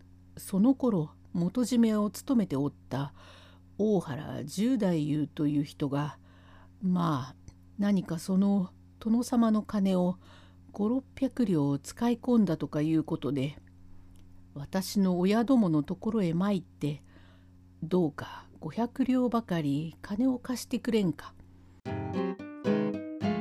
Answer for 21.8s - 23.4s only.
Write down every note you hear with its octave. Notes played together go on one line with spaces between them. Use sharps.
F2 G#2 C3
F#3 C4 G4 C5
D4
C3 D#3 G#3 C#4 B4
D#4
D2 F3 G#3 A3 F5